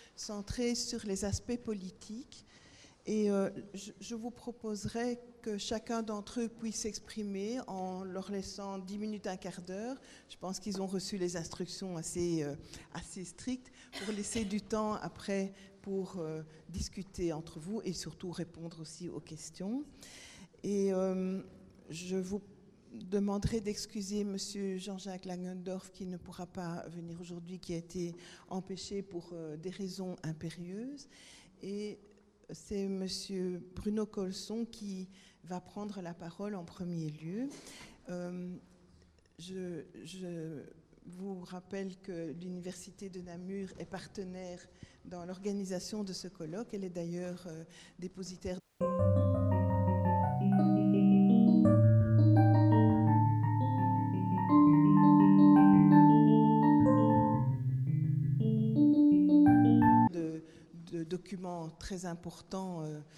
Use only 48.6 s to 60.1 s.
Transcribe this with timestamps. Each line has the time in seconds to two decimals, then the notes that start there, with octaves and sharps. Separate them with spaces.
48.81 F#3 C5
48.99 G2 D5
49.16 C4 D5
49.34 G2 D#5
49.51 F#3 A#5
49.70 G2 A#5
49.87 F#3 A#5
50.05 F#3 A5
50.23 C3 F#5
50.41 G3
50.52 F#5
50.59 D#4 D#5
50.76 G3
50.94 G3
51.12 G3
51.29 A#3
51.47 D#4
51.65 A2 D5
51.84 A2
52.01 A2
52.18 D#4
52.36 D#4 G5
52.54 D#4 A#5
52.71 A3 A#5
52.90 A2 A#5
53.07 D3 A5
53.26 D3
53.43 D3 A#5
53.61 C4
53.78 F#3 A5
53.96 D3
54.14 F#3
54.32 F#3
54.38 A#5
54.49 D4 C6
54.67 D#3
54.73 A#5
54.85 G3
54.97 A5
55.03 D4
55.20 G3 A#5
55.38 D4
55.56 G3 G5
55.73 D#3
55.91 D4 A5
56.09 A3
56.27 A3
56.44 A3
56.62 D4 A#5
56.80 A#2
56.86 C5
56.97 A3
57.10 A5
57.15 A#2
57.34 C3
57.51 C3
57.69 C3
57.87 D#3
58.04 C3
58.23 C3
58.40 A3
58.58 A3
58.76 D4
58.93 D4
59.12 F#3
59.29 D4
59.46 A#2 G5
59.65 A#3
59.82 A#2 A5